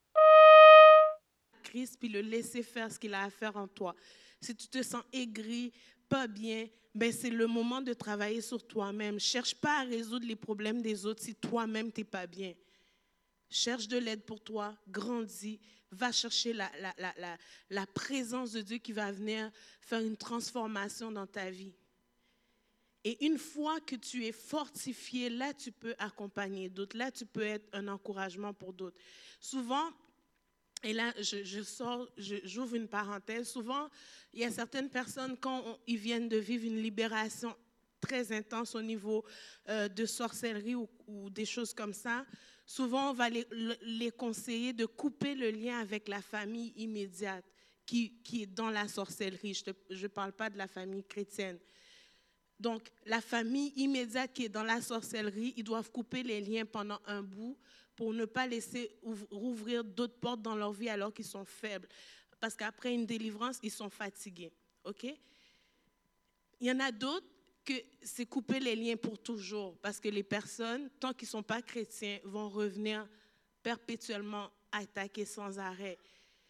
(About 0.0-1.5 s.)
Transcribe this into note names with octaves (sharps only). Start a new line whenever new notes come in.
D#5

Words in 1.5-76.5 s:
Christ, puis le laisser faire ce qu'il a à faire en toi. Si tu te sens aigri, pas bien, ben c'est le moment de travailler sur toi-même. Cherche pas à résoudre les problèmes des autres si toi-même tu n'es pas bien. Cherche de l'aide pour toi, grandis, va chercher la, la, la, la, présence de Dieu qui va venir faire une transformation dans ta vie. Et une fois que tu es fortifié, là, tu peux accompagner d'autres, là, tu peux être un encouragement pour d'autres. Souvent, et là, je, je sors, j'ouvre une parenthèse, souvent, il y a certaines personnes, quand ils viennent de vivre une libération très intense au niveau euh, de sorcellerie ou, des choses comme ça, souvent on va les, conseiller de couper le lien avec la famille immédiate qui est dans la sorcellerie. Je ne parle pas de la famille chrétienne. Donc, la famille immédiate qui est dans la sorcellerie, ils doivent couper les liens pendant un bout pour ne pas laisser rouvrir d'autres portes dans leur vie alors qu'ils sont faibles. Parce qu'après une délivrance, ils sont fatigués. OK? Il y en a d'autres que c'est couper les liens pour toujours, parce que les personnes, tant qu'ils ne sont pas chrétiens, vont revenir perpétuellement attaquer sans arrêt.